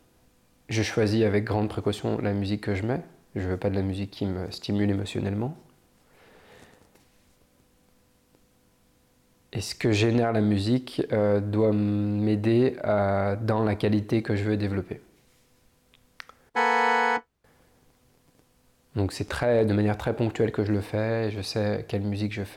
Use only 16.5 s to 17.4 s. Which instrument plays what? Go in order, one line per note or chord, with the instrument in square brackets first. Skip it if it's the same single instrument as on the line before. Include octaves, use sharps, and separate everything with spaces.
[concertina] A#3 A4 B4 F#5 G#5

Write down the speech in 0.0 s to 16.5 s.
je choisis avec grande précaution la musique que je mets. Je ne veux pas de la musique qui me stimule émotionnellement. Et ce que génère la musique euh, doit m'aider dans la qualité que je veux développer.